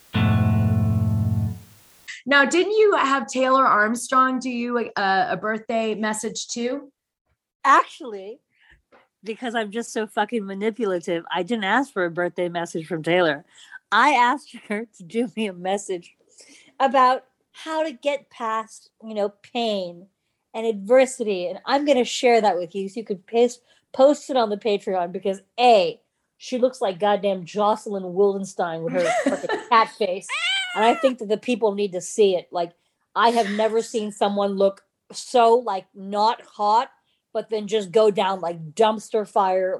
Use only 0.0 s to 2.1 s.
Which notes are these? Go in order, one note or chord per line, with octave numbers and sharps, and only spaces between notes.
F2 G#2 B2 A3